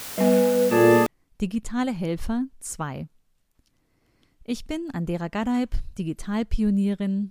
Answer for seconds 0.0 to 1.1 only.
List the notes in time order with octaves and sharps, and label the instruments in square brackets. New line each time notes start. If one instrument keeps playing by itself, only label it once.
[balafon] G3 B3 [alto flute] B4
[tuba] A#2 [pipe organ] G#4 D5 A5 [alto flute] A4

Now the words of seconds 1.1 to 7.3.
Digitale Helfer 2. Ich bin Andera Gadeib, Digitalpionierin,